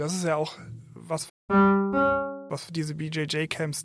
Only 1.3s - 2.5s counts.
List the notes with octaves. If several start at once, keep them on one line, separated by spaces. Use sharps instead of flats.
G3
C#4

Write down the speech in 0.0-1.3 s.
Das ist ja auch was,